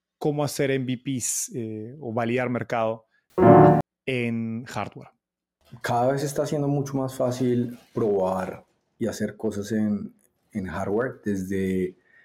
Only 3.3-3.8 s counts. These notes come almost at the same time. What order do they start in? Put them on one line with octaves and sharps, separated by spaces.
F#3 A#2 D3 D#3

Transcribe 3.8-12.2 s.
en hardware? Cada vez está siendo mucho más fácil probar y hacer cosas en, en hardware desde